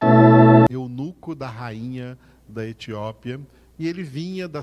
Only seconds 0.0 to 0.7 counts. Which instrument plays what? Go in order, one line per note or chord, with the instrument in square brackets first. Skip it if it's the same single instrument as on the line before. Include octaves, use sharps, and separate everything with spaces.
[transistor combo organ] B2 A3 C#4 E4 E5 A5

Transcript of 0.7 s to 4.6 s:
eunuco da rainha da Etiópia, e ele vinha da